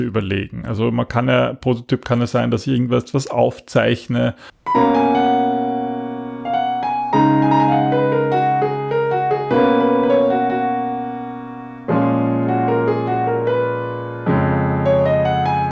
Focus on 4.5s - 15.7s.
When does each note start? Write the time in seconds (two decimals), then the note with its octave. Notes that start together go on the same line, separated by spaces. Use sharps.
4.66 B5
4.75 B2 A#3 C#4 A#5
4.94 G#5
5.15 F#5
6.45 F5
6.53 F#5
6.83 G#5
7.13 C#3 G#3 D#4 A#5
7.42 G#5
7.51 A#5
7.60 G#5
7.68 F5
7.72 F#5
7.92 B4
8.12 A#4
8.32 F#4
8.62 G#4
8.91 A#4
9.11 F#4
9.31 G#4
9.50 B2 A#3 C#4 B4
9.80 B4
10.03 B4
10.10 C#5
10.30 F#4
10.50 F#4
11.88 A#2 F3 G#3 C#4 G#4
12.48 F#4
12.68 A#4
12.88 G#4
13.07 F#4
13.27 A#4
13.47 B4
14.26 F2 C#3 G#3 C#4
14.86 C#5
15.06 D#5
15.25 F#5
15.46 G#5